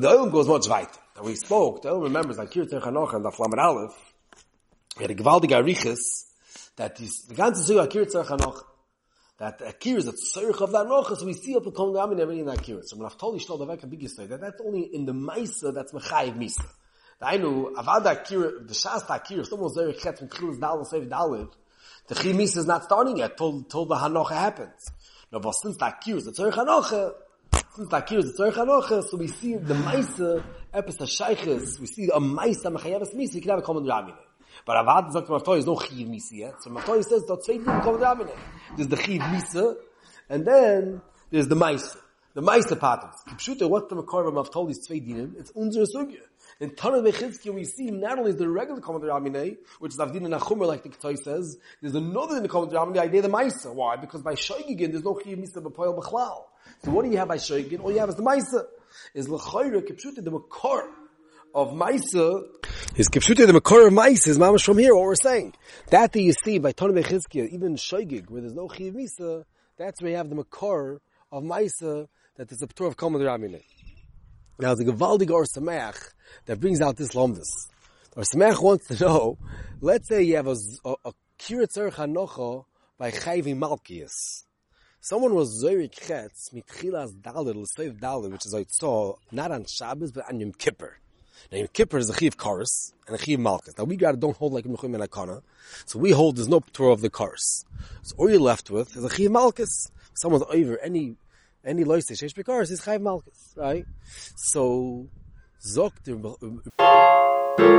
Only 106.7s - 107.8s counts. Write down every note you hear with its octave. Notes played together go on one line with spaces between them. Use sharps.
G#4 C#5 F5 A5 C6
G#4
G#3 F4 G4 A4 A#4 C#5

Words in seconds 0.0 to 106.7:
the Oil goes much weiter. Now we spoke, the Oil remembers, like Kirtan Chanoch and the Flamet Aleph, we had a gewaltige Arichis, that is, the ganze Zug Kirtan Chanoch, that akir is a tzarich of that rocha, so we see up the kol gam and in that akir. So when I've told you shtal davek a big that that's only in the maisa that's mechayiv misa. I know avad akir the shas akir someone's there chet from chilas dalal save dalal. The chi misa is not starting yet till till the hanocha happens. No, but since the akir is the tzarich hanocha, since the akir is the tzarich hanocha, so we see the maisa epis shayches, we see a maisa mechayiv misa. You can have a common ramine. But Avad sagt Maftoy is no Chiv Misa yet. So Maftoy says, dort zwei Dinge kommen Ramine. There's the Chiv Misa, and then there's the Maisa. The Maisa patterns. Kipshute, what the Makar of Maftoy is zwei Dinim, it's unser Sugya. In Tanah Bechizki, we see not only is the regular Komet Ramine, which is Avdin and Achumer, like the Ktoy says, there's another in the Komet Ramine, idea the Maisa. Why? Because by Shoigigin, there's no Chiv Misa B'Poyel B'Chlal. So what do you have by Shoigigin? All you have is the Maisa. Is L'chayra, Kipshute, the Makar of Maisa, his Kipshuti, the Makor of Maisa is mamash from here, what we're saying. That that you see by Tonu Bechizkiya, even Shoigig, where there's no Chiv Misa, That's where you have the makor of Maisa that is a Ptur of Kol Ramine. Now, the Gavaldig or Samech that brings out this Lomdus. Or Samech wants to know, let's say you have a, a, a Kiritzer Hanocho by Chayvi. Someone was Zorik Chetz, mitchilas dalit, l'seiv dalit, which is I saw, not on Shabbos, but on Yom Kippur. Now Yom Kippur is a Chiv Karis, and a Chiv Malkus. Now we got don't hold like Mechum and Akana, so we hold there's no Torah of the Karis. So all you're left with is a Chiv Malkus. Someone's over any, any loise, Shesh Bekaris is Chiv Malkus, right? So, Zok, the